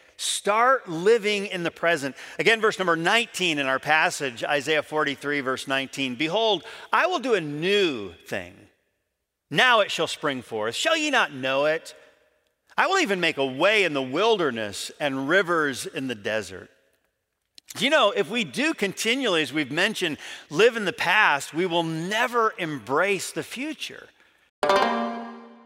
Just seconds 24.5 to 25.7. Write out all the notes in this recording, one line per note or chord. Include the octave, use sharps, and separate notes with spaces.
D3
G3
C4
A#3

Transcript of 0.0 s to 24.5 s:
Start living in the present. Again, verse number 19 in our passage, Isaiah 43, verse 19. Behold, I will do a new thing. Now it shall spring forth. Shall ye not know it? I will even make a way in the wilderness and rivers in the desert. You know, if we do continually, as we've mentioned, live in the past, we will never embrace the future.